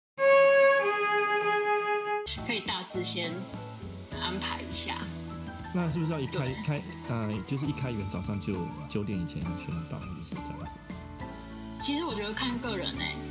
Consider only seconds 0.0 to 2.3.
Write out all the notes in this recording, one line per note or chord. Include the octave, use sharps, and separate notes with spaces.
C#5
G#4
G#4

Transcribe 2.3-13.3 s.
可以大致先安排一下。那是不是要一开开，呃，就是一开园早上就九点以前就全到，就是这样子？其实我觉得看个人欸，